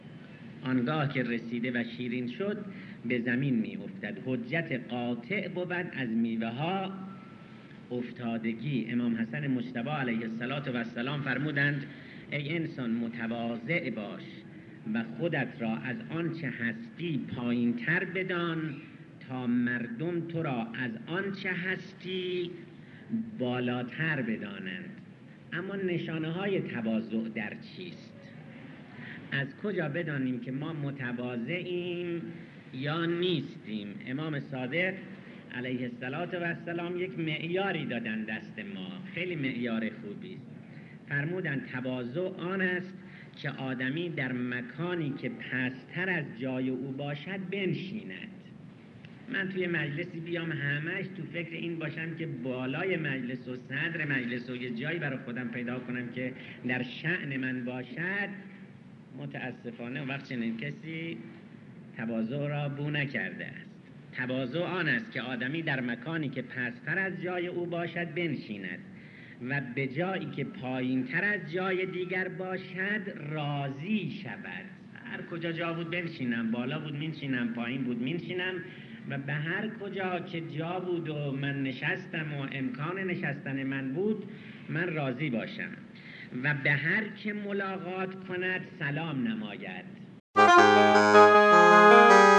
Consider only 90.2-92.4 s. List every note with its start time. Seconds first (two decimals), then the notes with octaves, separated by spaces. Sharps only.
90.36 G#2 G4
90.48 F4
90.56 G#2 G4
90.75 G#3
90.94 G#2
91.13 G#3 G#4
91.33 G#3
91.52 F3
91.71 G#3
91.90 A#3
92.09 G3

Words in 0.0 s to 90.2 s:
آنگاه که رسیده و شیرین شد به زمین می افتد حجت قاطع بود از میوه ها افتادگی امام حسن مجتبی علیه السلام فرمودند ای انسان متواضع باش. و خودت را از آنچه هستی پایین تر بدان تا مردم تو را از آنچه هستی بالاتر بدانند. اما نشانه های تواضع در چیست؟ از کجا بدانیم که ما متواضعیم یا نیستیم؟ امام صادق علیه السلام یک معیاری دادن دست ما. خیلی معیار خوبی. است فرمودن تواضع آن است که آدمی در مکانی که پستر از جای او باشد بنشیند. من توی مجلسی بیام همش تو فکر این باشم که بالای مجلس و صدر مجلس و یه جایی برای خودم پیدا کنم که در شعن من باشد. متاسفانه وقت چنین کسی تواضع را بو نکرده است. تواضع آن است که آدمی در مکانی که پستر از جای او باشد بنشیند. و به جایی که پایین تر از جای دیگر باشد راضی شود. هر کجا جا بود بنشینم بالا بود مینشینم پایین بود مینشینم و به هر کجا که جا بود و من نشستم و امکان نشستن من بود من راضی باشم. و به هر که ملاقات کند سلام نماید.